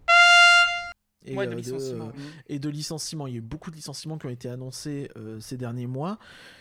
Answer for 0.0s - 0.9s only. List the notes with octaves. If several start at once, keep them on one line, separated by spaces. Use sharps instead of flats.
F5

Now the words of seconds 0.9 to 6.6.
Et, ouais, de euh, licenciement. et de licenciements. Il y a eu beaucoup de licenciements qui ont été annoncés euh, ces derniers mois.